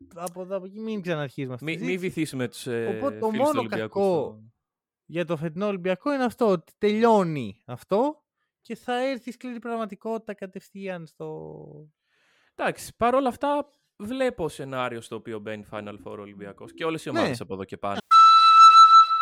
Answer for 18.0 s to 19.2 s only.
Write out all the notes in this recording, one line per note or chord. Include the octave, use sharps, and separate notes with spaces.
E6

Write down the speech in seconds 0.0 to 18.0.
από εδώ από εκεί μην ξαναρχίσουμε αυτή τη Μην μη συζήτηση. βυθίσουμε τους ε, Οπότε το φίλους του μόνο Ολυμπιακού κακό στο- Για το φετινό Ολυμπιακό είναι αυτό, ότι τελειώνει αυτό και θα έρθει η σκληρή πραγματικότητα κατευθείαν στο... Εντάξει, παρόλα αυτά βλέπω σενάριο στο οποίο μπαίνει Final Four Ολυμπιακός και όλες οι ομάδες Ναι. από εδώ και πάνω.